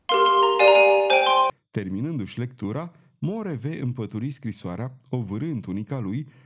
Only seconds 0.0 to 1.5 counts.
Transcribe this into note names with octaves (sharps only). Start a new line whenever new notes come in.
G4 A#4 F5 C6
C6
A#5
G4 D5 F5 G#5
A#5
G#5
C5 G5 G#5
C6